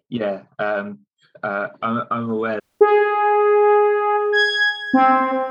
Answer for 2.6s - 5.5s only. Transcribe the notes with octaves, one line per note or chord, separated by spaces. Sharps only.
G#4
G#6
C4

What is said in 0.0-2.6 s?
Yeah, um, uh, I'm, I'm aware